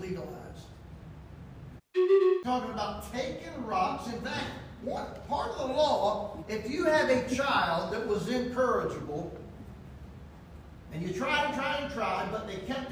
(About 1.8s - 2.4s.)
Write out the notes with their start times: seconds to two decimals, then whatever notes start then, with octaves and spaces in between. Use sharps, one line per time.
1.95 F#4
2.08 G4
2.20 F#4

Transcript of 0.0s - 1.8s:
legalized. I'm